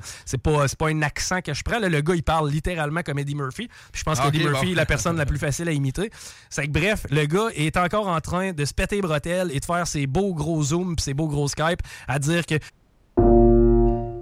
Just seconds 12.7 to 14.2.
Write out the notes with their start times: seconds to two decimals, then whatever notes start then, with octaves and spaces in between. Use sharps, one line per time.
13.17 F1 A#2